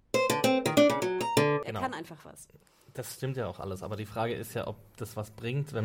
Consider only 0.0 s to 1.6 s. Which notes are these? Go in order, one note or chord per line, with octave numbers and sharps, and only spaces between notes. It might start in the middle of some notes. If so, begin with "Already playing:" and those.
C5
D3
C4
D#3
D4
C#3
F#3
A#5
D3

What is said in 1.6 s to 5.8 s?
Er genau. kann einfach was. Das stimmt ja auch alles, aber die Frage ist ja, ob das was bringt, wenn